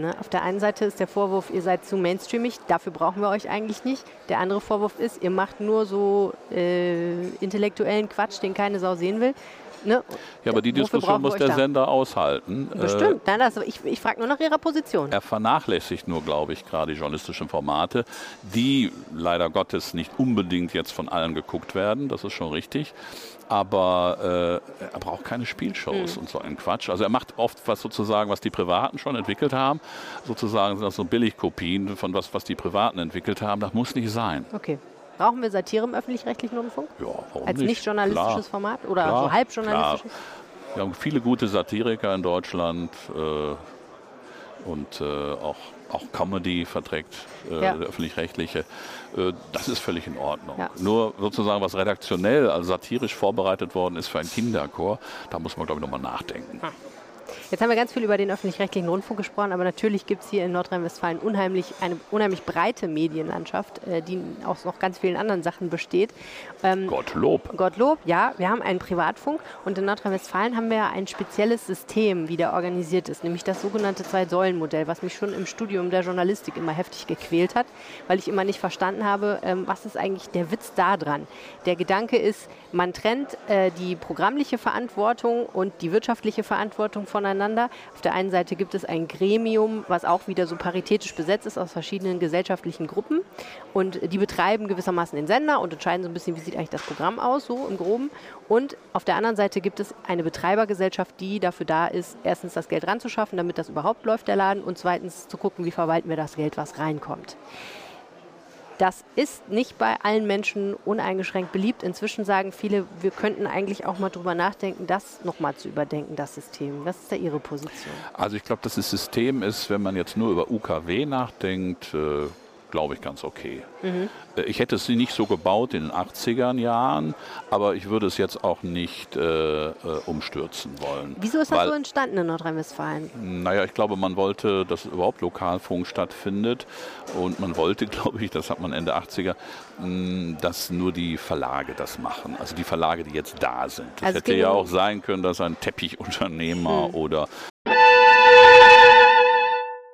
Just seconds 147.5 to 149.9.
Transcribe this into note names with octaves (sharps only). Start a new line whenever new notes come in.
B4 A5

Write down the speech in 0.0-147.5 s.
Ne? Auf der einen Seite ist der Vorwurf, ihr seid zu mainstreamig, dafür brauchen wir euch eigentlich nicht. Der andere Vorwurf ist, ihr macht nur so äh, intellektuellen Quatsch, den keine Sau sehen will. Ne? Ja, aber die Wofür Diskussion muss der? Sender aushalten. Bestimmt. Nein, das, ich ich frage nur nach Ihrer Position. Er vernachlässigt nur, glaube ich, gerade die journalistischen Formate, die leider Gottes nicht unbedingt jetzt von allen geguckt werden, das ist schon richtig. Aber äh, er braucht keine Spielshows und so einen Quatsch. Also er macht oft was sozusagen, was die Privaten schon entwickelt haben. Sozusagen sind das so Billigkopien von was, was die Privaten entwickelt haben. Das muss nicht sein. Okay. Brauchen wir Satire im öffentlich-rechtlichen Rundfunk? Ja, warum Als nicht? nicht journalistisches Klar. Format oder Klar, so halb journalistisches? klar. Wir haben viele gute Satiriker in Deutschland äh, und äh, auch, auch Comedy verträgt äh, Ja. der öffentlich-rechtliche. Äh, das ist völlig in Ordnung. Ja. Nur sozusagen, was redaktionell, also satirisch vorbereitet worden ist für einen Kinderchor, da muss man, glaube ich, nochmal nachdenken. Jetzt haben wir ganz viel über den öffentlich-rechtlichen Rundfunk gesprochen, aber natürlich gibt es hier in Nordrhein-Westfalen unheimlich, eine unheimlich breite Medienlandschaft, äh, die aus noch ganz vielen anderen Sachen besteht. Ähm, Gottlob. Gottlob, ja, wir haben einen Privatfunk und in Nordrhein-Westfalen haben wir ein spezielles System, wie der organisiert ist, nämlich das sogenannte Zwei-Säulen-Modell, was mich schon im Studium der Journalistik immer heftig gequält hat, weil ich immer nicht verstanden habe, ähm, was ist eigentlich der Witz da dran. Der Gedanke ist, man trennt äh, die programmliche Verantwortung und die wirtschaftliche Verantwortung voneinander. Auf der einen Seite gibt es ein Gremium, was auch wieder so paritätisch besetzt ist aus verschiedenen gesellschaftlichen Gruppen und die betreiben gewissermaßen den Sender und entscheiden so ein bisschen, wie sieht eigentlich das Programm aus, so im Groben. Und auf der anderen Seite gibt es eine Betreibergesellschaft, die dafür da ist, erstens das Geld ranzuschaffen, damit das überhaupt läuft, der Laden, und zweitens zu gucken, wie verwalten wir das Geld, was reinkommt. Das ist nicht bei allen Menschen uneingeschränkt beliebt. Inzwischen sagen viele, wir könnten eigentlich auch mal drüber nachdenken, das nochmal zu überdenken, das System. Was ist da Ihre Position? Also ich glaube, dass das System ist, wenn man jetzt nur über UKW nachdenkt, äh, glaube ich, ganz okay. Mhm. Ich hätte es nicht so gebaut in den 80er Jahren, aber ich würde es jetzt auch nicht äh, äh, umstürzen wollen. Wieso ist das Weil- so entstanden in Nordrhein-Westfalen? Naja, ich glaube, man wollte, dass überhaupt Lokalfunk stattfindet. Und man wollte, glaube ich, das hat man Ende 80er, mh, dass nur die Verlage das machen. Also die Verlage, die jetzt da sind. Es Also hätte ja auch sein können, dass ein Teppichunternehmer oder